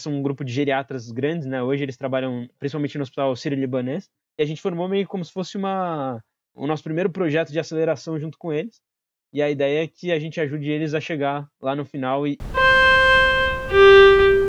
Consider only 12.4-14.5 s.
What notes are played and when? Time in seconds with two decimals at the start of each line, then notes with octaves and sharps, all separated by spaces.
12.57 C5
13.70 G4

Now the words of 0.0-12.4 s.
são um grupo de geriatras grandes, né? Hoje eles trabalham principalmente no Hospital Sírio-Libanês. E a gente formou meio como se fosse uma, o nosso primeiro projeto de aceleração junto com eles. E a ideia é que a gente ajude eles a chegar lá no final e,